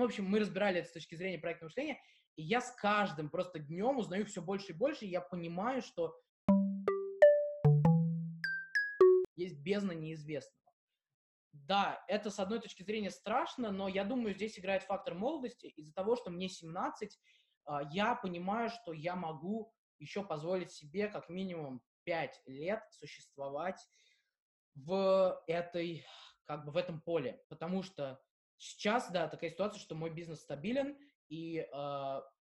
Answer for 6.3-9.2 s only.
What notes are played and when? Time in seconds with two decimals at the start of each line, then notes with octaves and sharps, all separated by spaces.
6.49 G3
6.88 G4
7.22 D5
7.65 D3
7.85 E3
8.44 G6
8.75 G#6
9.01 F#4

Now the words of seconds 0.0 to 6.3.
В общем, мы разбирали это с точки зрения проектного мышления, и я с каждым просто днем узнаю все больше и больше, и я понимаю, что